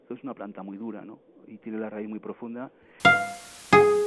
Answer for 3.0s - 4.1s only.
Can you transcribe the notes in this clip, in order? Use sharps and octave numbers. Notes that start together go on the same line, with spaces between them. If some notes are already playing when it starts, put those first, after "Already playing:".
F5
G#4